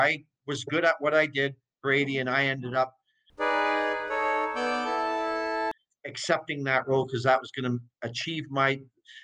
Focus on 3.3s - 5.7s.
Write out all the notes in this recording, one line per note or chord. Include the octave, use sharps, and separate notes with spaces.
D#4 G#4 B4 D5
D#4 A4 C#5
B3 D5 D6 E6 G6
E4 A4 A5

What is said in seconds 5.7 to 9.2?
accepting that role because that was going to achieve my.